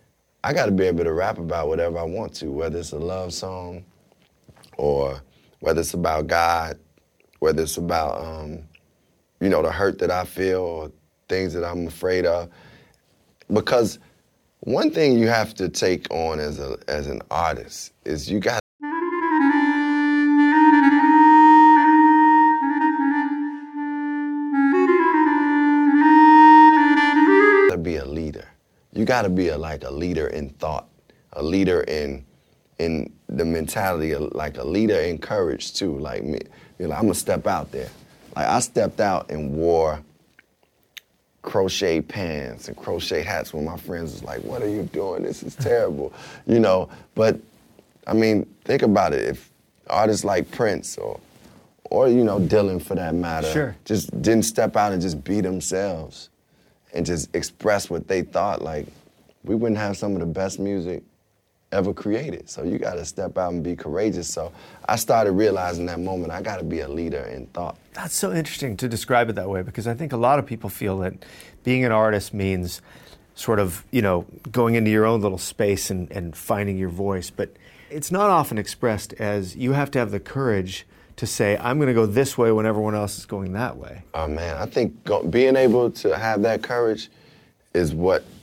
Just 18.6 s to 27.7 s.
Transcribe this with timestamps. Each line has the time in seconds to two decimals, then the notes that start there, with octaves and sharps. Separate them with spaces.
18.82 D4
18.92 E4
19.01 F4
19.11 F4
19.21 E4
19.30 D#4
19.39 C#4
19.49 D4
20.33 D4
20.53 D#4
20.72 D4
20.81 C#4
20.90 D4
21.00 D#4
21.77 D4
21.85 D#4
22.61 C#4
22.70 D4
22.80 D#4
22.98 C#4
23.11 D4
23.74 D4
24.50 C#4
24.73 F#4
24.87 F4
24.99 E4
25.13 D#4
25.25 D4
25.87 C#4
25.94 D4
26.02 D#4
26.71 D#4
26.77 D4
26.96 D4
27.15 D#4
27.27 G4
27.40 G#4
27.53 G4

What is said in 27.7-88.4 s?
to be a leader. You got to be a, like a leader in thought, a leader in in the mentality, of, like a leader in courage too. Like me, you know, I'm gonna step out there. Like I stepped out and wore crochet pants and crochet hats when my friends was like, "What are you doing? This is terrible," you know. But I mean, think about it. If artists like Prince or or you know Dylan for that matter, Sure. just didn't step out and just be themselves and just express what they thought, like we wouldn't have some of the best music ever created. So you got to step out and be courageous. So I started realizing that moment I got to be a leader in thought. That's so interesting to describe it that way because I think a lot of people feel that being an artist means sort of, you know, going into your own little space and, and finding your voice. But it's not often expressed as you have to have the courage to say, I'm going to go this way when everyone else is going that way. Oh man, I think go, being able to have that courage is what